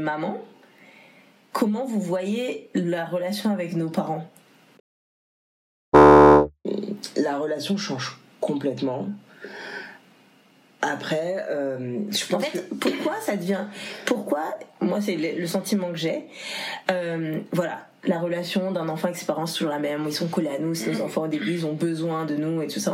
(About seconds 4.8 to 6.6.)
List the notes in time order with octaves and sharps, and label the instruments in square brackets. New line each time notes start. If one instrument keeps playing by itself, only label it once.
[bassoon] D2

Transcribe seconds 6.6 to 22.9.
La relation change complètement. Après, euh, je En pense fait, que pourquoi ça devient Pourquoi Moi, c'est le, le sentiment que j'ai. Euh, voilà, la relation d'un enfant avec ses parents, c'est toujours la même. Ils sont collés à nous. C'est nos enfants au début, ils ont besoin de nous et tout ça.